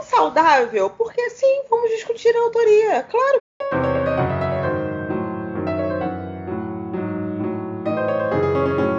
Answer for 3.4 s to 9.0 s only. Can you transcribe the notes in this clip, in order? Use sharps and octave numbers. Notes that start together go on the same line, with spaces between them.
C#5
E2 C3 E3 C5
C#5
C#5
D#5
F#2 C#3 F#3 F#5
E5
E5
C#5
G#2 D#3 F#3 C5
A2 F#3
F#2 D#3 F#3
E5
C#5
C5
F#2 E3 F#5
A2 F#3
G#2 F#3
A2 F#3
A2 E3 D#5
C5
C#5
C5
F#2 C#3 E3 G#4
G#4
C#4
C#4
A2 F#3 C#4